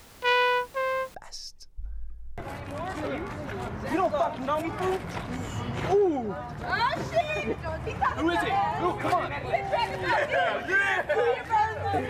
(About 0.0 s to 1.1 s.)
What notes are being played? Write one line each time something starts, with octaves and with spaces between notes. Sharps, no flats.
B4
C5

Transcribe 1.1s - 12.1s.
best. You don't fucking know me, fool. Ooh. Oh shit! Who is it? Who? Come on.